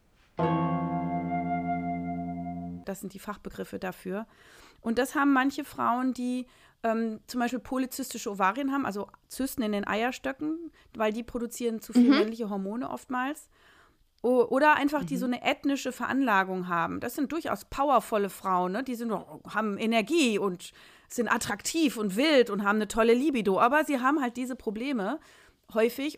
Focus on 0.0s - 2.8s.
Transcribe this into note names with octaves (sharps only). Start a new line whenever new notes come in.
F2 E3 F3 C#5 F5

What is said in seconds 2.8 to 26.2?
Das sind die Fachbegriffe dafür. Und das haben manche Frauen, die ähm, zum Beispiel polyzystische Ovarien haben, also Zysten in den Eierstöcken, weil die produzieren zu viel mhm. männliche Hormone oftmals Oder einfach, die so eine ethnische Veranlagung haben. Das sind durchaus powervolle Frauen, ne? die sind, haben Energie und sind attraktiv und wild und haben eine tolle Libido. Aber sie haben halt diese Probleme häufig.